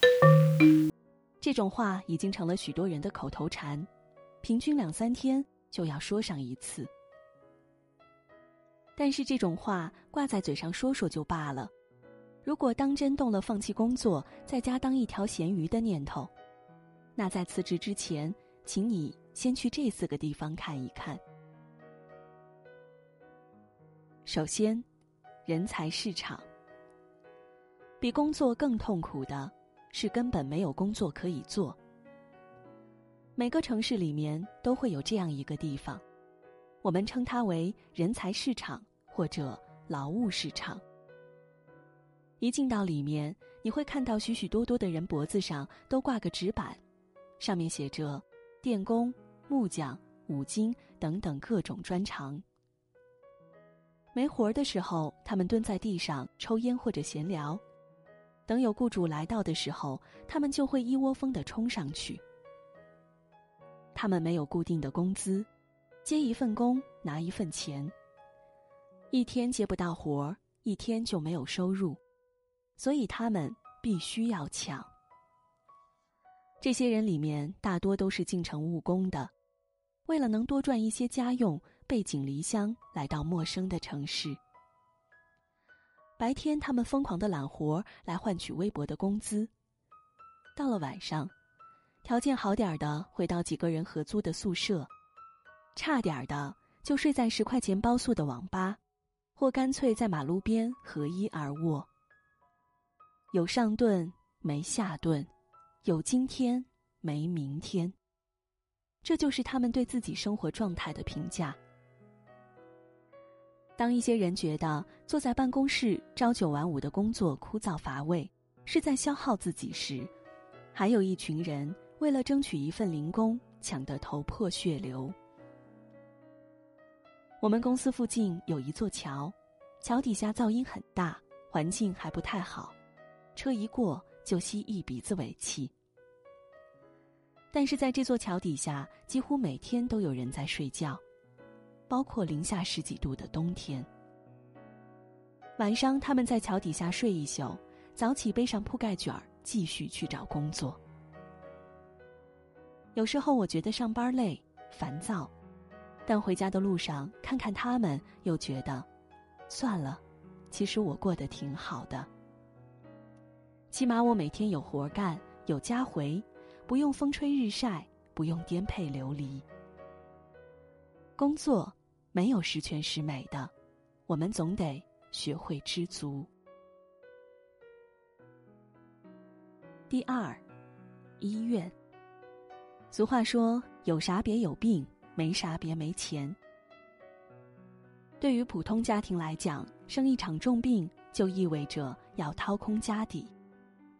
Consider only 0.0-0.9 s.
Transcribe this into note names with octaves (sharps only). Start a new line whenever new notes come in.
B4
D#3
D#4